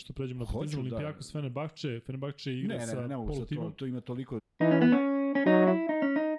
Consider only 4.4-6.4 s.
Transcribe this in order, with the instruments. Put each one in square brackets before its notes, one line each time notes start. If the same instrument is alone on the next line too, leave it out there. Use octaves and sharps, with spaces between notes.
[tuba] E3 [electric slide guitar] D#4
[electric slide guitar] C#4
B3
C#4
C#4
[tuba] F#3 [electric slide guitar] D#4
[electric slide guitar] E4
D#4
C#4
D#4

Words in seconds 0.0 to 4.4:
što pređemo na Partizan da. Olimpijako, Fenerbahče, Fenerbahče igra Ne, ne, sa ne, ne mogu sad to, to ima toliko,